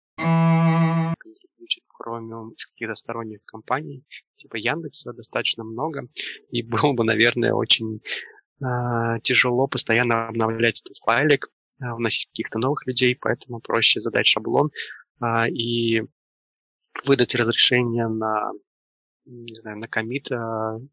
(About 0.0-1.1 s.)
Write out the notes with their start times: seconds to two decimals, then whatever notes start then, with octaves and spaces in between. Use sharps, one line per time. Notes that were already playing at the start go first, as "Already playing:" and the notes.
0.18 E3